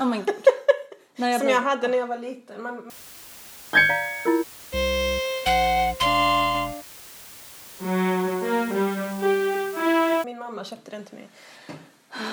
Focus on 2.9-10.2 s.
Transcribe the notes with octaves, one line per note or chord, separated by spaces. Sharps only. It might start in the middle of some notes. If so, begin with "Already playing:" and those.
G6 G#6 C#7
D5 F5 A#5
E4 F4 A#4
C2 C5
A#1 C5 F#5
E1 D4 F5 C6
F#3
A#3
G3
G4
E4